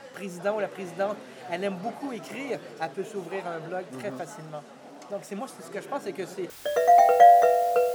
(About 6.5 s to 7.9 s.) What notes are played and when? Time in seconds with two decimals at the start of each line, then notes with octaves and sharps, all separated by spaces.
6.66 D5
6.76 B4 E5
6.88 F5
6.98 E5 G5
7.09 B4
7.20 D5 F5
7.42 B4 E5
7.76 B4